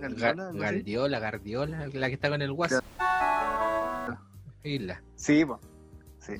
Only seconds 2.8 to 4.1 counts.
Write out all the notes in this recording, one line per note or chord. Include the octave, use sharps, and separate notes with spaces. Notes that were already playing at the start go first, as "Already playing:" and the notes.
F#4 F#5 A5
D4 E5 G#5
A3 C#5 E5
E4 C#5 E5
B3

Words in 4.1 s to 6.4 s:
Claro. Sí.